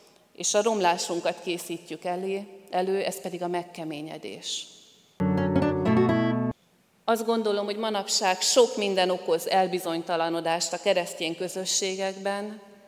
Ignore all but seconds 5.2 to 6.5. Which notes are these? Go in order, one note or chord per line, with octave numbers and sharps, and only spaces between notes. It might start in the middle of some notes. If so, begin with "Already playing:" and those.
Already playing: F#2 D3 F#3
C#4
C#4
D4
B2 A3 E4
F#4
E4